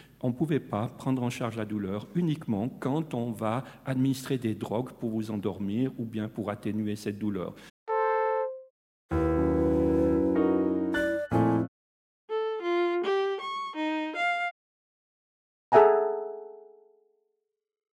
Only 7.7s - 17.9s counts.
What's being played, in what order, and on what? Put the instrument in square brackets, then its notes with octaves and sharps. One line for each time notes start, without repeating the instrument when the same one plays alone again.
[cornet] A4 [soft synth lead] C5
[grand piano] D#2 [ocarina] E4 [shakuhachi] B4
[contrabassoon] F#2
[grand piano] D#4 F#4 A#4
[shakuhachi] D5 [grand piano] F#6 A6
[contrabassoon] F2 [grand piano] A#2 A3 [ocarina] E4 [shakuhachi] G#5
[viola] A4
F4
G4
C#6
D#4
F5
[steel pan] G#4 A4 E5 F#5 G#5 A#5